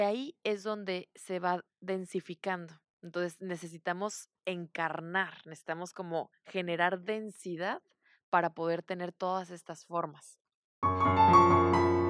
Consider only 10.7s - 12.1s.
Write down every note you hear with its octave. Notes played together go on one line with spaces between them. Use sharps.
F#2 C#6
F#2 C#6
A5
F3
C#6
F#2 C#6
F3 B5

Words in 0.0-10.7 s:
ahí es donde se va densificando. Entonces necesitamos encarnar, necesitamos como generar densidad para poder tener todas estas formas.